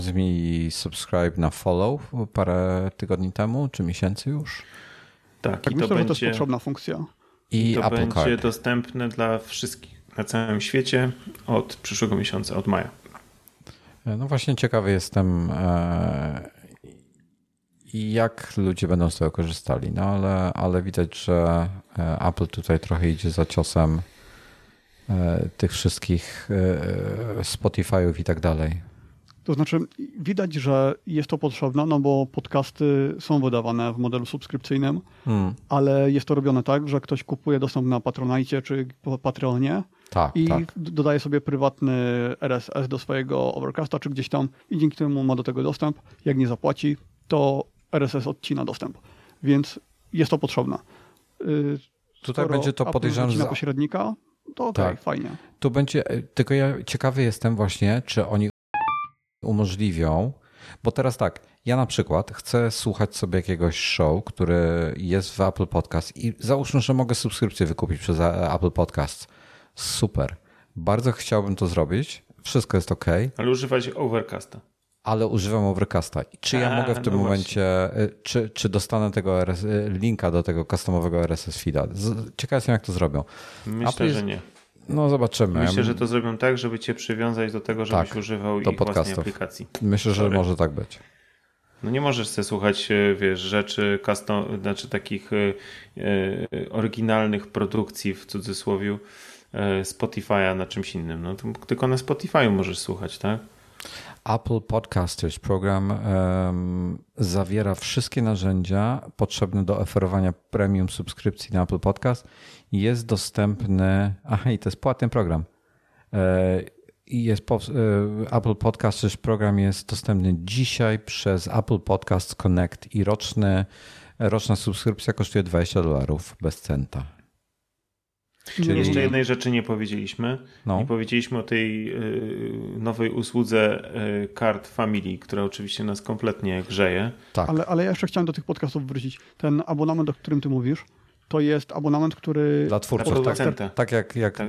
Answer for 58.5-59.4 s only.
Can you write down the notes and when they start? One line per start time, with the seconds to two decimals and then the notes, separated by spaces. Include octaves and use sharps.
58.74 G#5
58.81 A5
58.88 D6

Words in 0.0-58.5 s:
zmienili subscribe na follow parę tygodni temu, czy miesięcy już. Tak, tak i myślę, to będzie, że to jest potrzebna funkcja. I to Apple będzie Card. dostępne dla wszystkich na całym świecie od przyszłego miesiąca, od maja. E, no właśnie ciekawy jestem, e, jak ludzie będą z tego korzystali. No ale, ale widać, że e, Apple tutaj trochę idzie za ciosem tych wszystkich e, Spotify'ów i tak dalej. To znaczy, widać, że jest to potrzebne, no bo podcasty są wydawane w modelu subskrypcyjnym, hmm. ale jest to robione tak, że ktoś kupuje dostęp na Patronite czy Patreonie tak, i tak. dodaje sobie prywatny RSS do swojego Overcasta czy gdzieś tam i dzięki temu ma do tego dostęp. Jak nie zapłaci, to RSS odcina dostęp. Więc jest to potrzebne. Y, Tutaj będzie to podejrzewam za pośrednika, to okej, okay, tak. fajnie. Tu będzie, tylko ja ciekawy jestem właśnie, czy oni